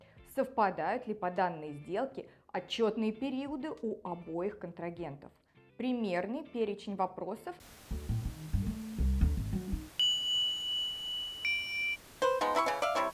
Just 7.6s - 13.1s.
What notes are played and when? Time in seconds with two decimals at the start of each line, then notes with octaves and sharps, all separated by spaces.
7.91 D2
8.09 A2
8.25 D#3
8.53 G2
8.66 A3
8.99 C2
9.21 D2
9.37 G#1
9.53 F#3
9.72 D#4
9.99 F#7
11.45 D7
12.22 B4 C5
12.41 F3 G#3 B3 D#4
12.55 C3 E4 B5 C#6
12.66 C#3 E3 C#4
12.82 D5 E5 F5
12.95 C3 G3 E4 C#5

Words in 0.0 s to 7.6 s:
совпадают ли по данной сделке отчетные периоды у обоих контрагентов, Примерный перечень вопросов